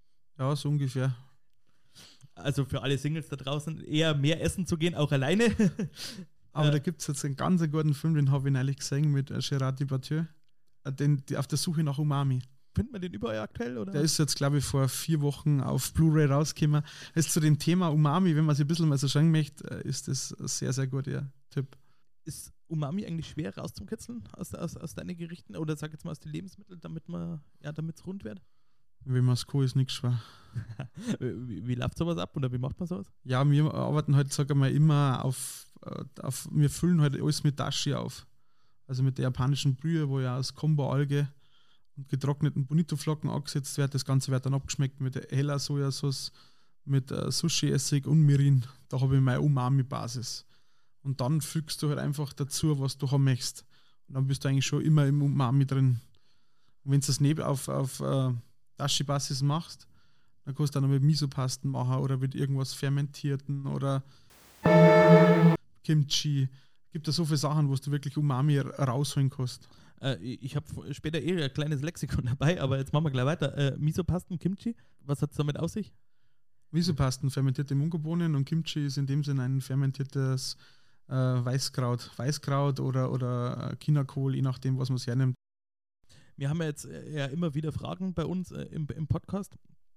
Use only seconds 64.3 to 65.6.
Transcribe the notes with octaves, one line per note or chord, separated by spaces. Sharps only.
E3 F3 A4 D#5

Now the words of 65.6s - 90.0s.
Kimchi. Gibt da so viele Sachen, wo du wirklich Umami rausholen kannst. Äh, ich habe später eher ein kleines Lexikon dabei, aber jetzt machen wir gleich weiter. Äh, Misopasten, Kimchi, was hat es damit aus sich? Misopasten, fermentierte Mungobohnen und Kimchi ist in dem Sinne ein fermentiertes äh, Weißkraut. Weißkraut oder, oder Chinakohl, je nachdem, was man es hernimmt. Wir haben ja jetzt äh, ja immer wieder Fragen bei uns äh, im, im Podcast